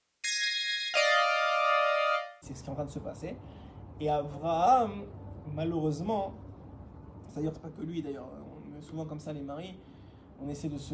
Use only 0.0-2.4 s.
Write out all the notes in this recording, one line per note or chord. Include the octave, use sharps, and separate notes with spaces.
G#6 A#6 C7 D#7
D5 D#5 F5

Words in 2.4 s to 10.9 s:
ce qui est en train de se passer. Et Abraham, malheureusement, c'est-à-dire pas que lui d'ailleurs, souvent comme ça les maris, on essaie de se.